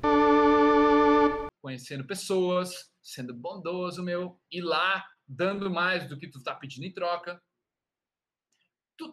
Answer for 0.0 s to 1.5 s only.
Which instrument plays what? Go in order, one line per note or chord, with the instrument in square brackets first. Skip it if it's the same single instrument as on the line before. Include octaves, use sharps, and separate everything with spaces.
[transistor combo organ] D4 A4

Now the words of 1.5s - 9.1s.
conhecendo pessoas, sendo bondoso, meu, ir lá, dando mais do que tu tá pedindo em troca. Tu,